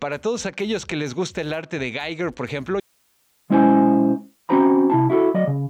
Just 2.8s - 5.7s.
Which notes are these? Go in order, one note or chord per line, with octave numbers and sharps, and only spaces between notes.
B1 G#3 C#4 E4 C5 G#5
C4 C#4 F#4 C5 A#5 B5
C3 E4 A5
E4 F#4 G#4 A4
F#3 D5 D#5
C#3